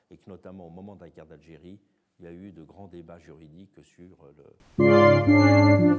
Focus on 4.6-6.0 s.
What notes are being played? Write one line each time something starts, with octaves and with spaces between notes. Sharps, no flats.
G#2 C#3 F4 D5 C6 C7
G#2 C#4 D4 C7
F3 D4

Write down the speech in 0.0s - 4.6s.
et que notamment au moment de la guerre d'Algérie, il y a eu de grands débats juridiques sur